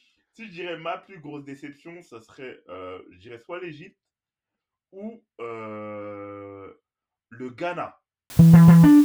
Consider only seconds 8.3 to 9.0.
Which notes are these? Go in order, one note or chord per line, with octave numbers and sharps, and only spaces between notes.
E3
E3
E3
D4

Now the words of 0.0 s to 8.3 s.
Si je dirais ma plus grosse déception, ça serait, euh, je dirais soit l'Égypte ou euh, le Ghana.